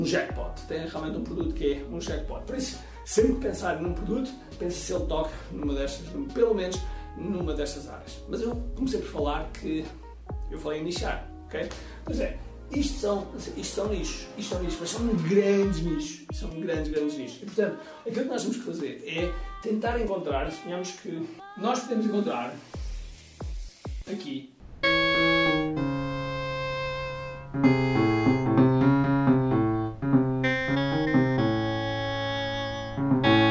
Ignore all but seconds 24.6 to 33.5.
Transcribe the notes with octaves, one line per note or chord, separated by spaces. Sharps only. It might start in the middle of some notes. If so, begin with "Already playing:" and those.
E3 C#5
E3
D#3
C#3 C5
C#3
C3 G#4
A2
C3
A2
C3
C#3
C#3
C3
A2
C#3
C3
C4
C#3
C#4
D#3
C4
C3
A2 C#4
C#3
C3
A2 C#4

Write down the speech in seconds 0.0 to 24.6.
jackpot. Têm realmente um produto que é um jackpot. Por isso, sempre que pensarem num produto, pense se ele toca numa destas, pelo menos numa destas áreas. Mas eu comecei por falar que eu falei em nichar, ok? Pois é, isto são, isto são nichos, isto são nichos, mas são grandes nichos, são grandes, grandes nichos. E portanto, aquilo que nós temos que fazer é tentar encontrar, suponhamos que nós podemos encontrar aqui